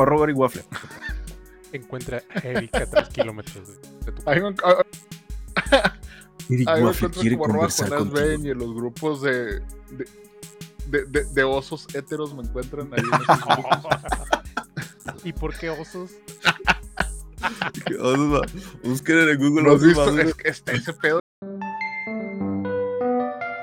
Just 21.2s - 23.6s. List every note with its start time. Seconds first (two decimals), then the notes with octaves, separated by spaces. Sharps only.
21.42 G3
21.62 A5
21.81 C7
22.07 A3
22.20 G3
22.40 G2
22.65 B4
23.01 B3
23.20 D5
23.41 F5